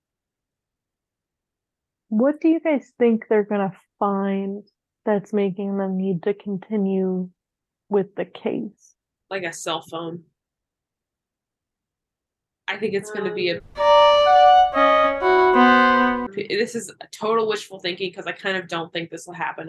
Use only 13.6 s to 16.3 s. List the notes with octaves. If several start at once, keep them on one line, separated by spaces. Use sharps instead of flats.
D5 A#5
F#5
C#4 D#5
E4 F#4
B3 C5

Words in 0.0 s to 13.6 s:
What do you guys think they're gonna find that's making them need to continue with the case? Like a cell phone. I think it's going to be a.